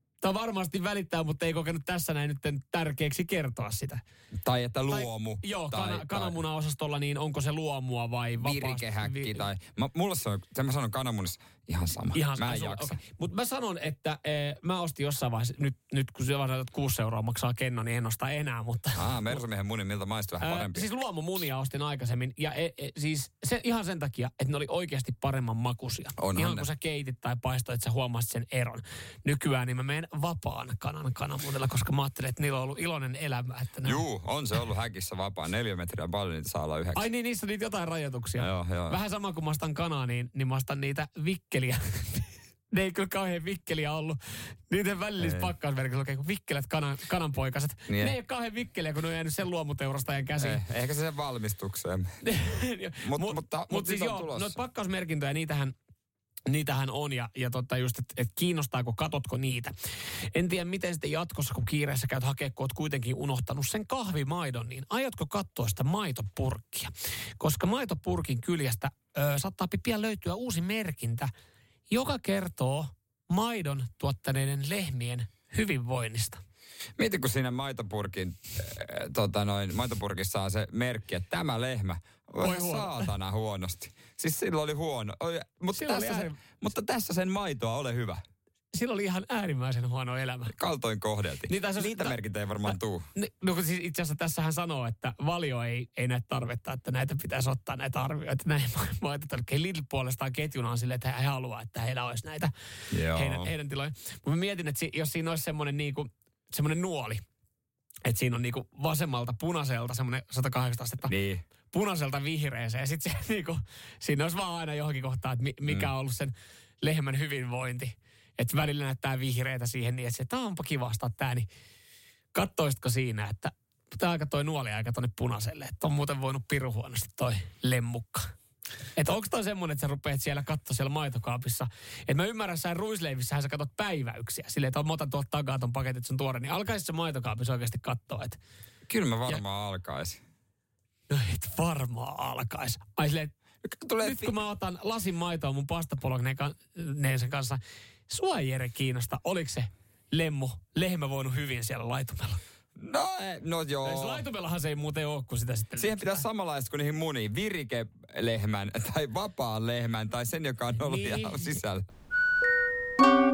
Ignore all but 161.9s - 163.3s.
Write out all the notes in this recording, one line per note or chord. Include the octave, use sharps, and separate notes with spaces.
F#6
B4 A#6
C4 C#4 G4 C#5 F#5 C#6